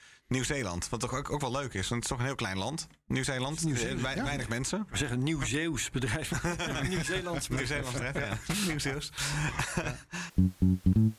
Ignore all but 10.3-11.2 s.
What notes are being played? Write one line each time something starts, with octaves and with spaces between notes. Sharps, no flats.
F#2
F#2
F#2
A2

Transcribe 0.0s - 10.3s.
Nieuw-Zeeland. Wat toch ook, ook wel leuk is, want het is toch een heel klein land. Nieuw-Zeeland, Nieuw-Zeeland, wei- ja. weinig mensen. We zeggen Nieuw-Zeeuws bedrijf. Nieuw-Zeelands Nieuw-Zeeland bedrijf. betreft, ja. Nieuw-Zeeuws.